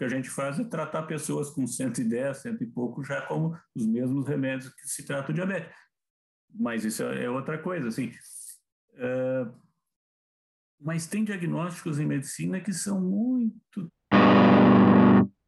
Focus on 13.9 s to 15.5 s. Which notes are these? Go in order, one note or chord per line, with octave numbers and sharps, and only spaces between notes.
G2 B2 G#3